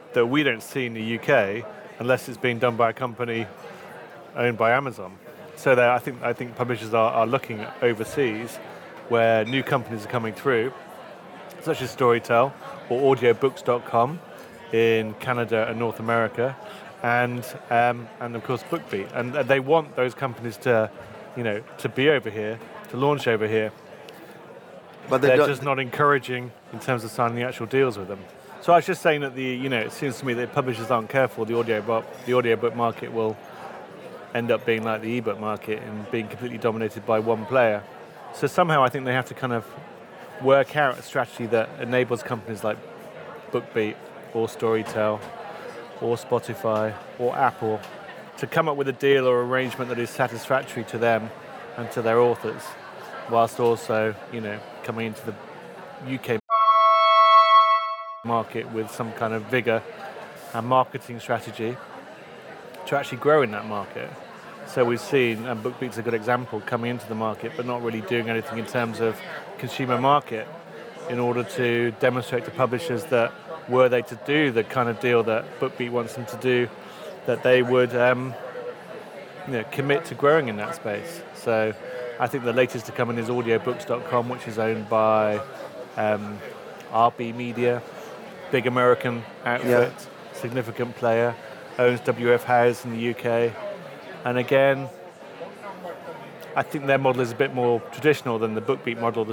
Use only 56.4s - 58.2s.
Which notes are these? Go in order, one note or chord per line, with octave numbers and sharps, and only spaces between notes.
E5 C#6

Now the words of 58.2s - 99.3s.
market with some kind of vigor and marketing strategy to actually grow in that market. So we've seen, and BookBeat's a good example, coming into the market but not really doing anything in terms of consumer market in order to demonstrate to publishers that were they to do the kind of deal that BookBeat wants them to do, that they would um, you know, commit to growing in that space. So I think the latest to come in is audiobooks.com, which is owned by um, RB Media, big American outfit, significant player, owns WF Howes in the UK. And again, I think their model is a bit more traditional than the BookBeat model, the